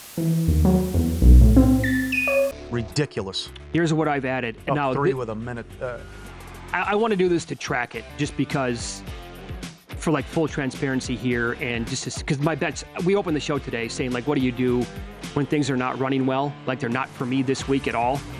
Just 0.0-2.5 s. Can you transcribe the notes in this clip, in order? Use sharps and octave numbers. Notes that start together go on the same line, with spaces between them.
E3
D#2
F#3
E2
B1
A2
C4
A6
D#7
C#5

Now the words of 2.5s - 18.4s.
Ridiculous. Here's what I've added. Up now, three thi- with a minute. Uh, I, I want to do this to track it just because for like full transparency here and just because my bets we opened the show today saying like what do you do when things are not running well like they're not for me this week at all